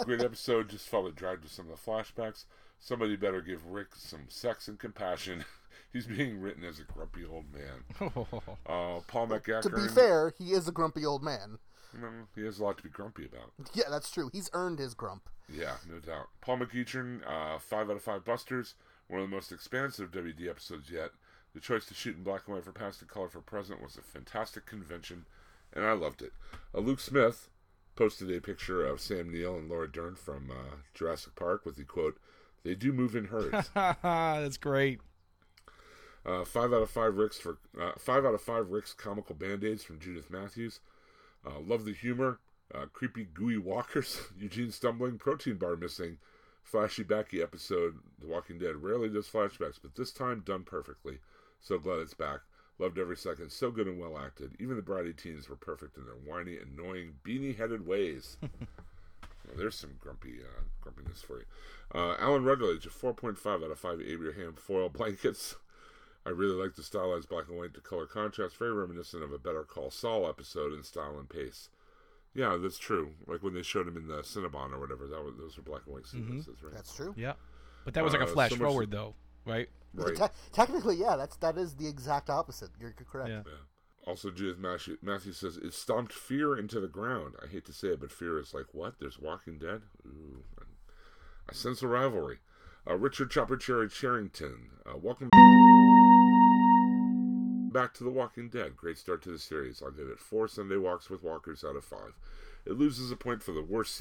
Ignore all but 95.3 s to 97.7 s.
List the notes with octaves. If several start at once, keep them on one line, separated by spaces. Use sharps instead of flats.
G3 B3 A#5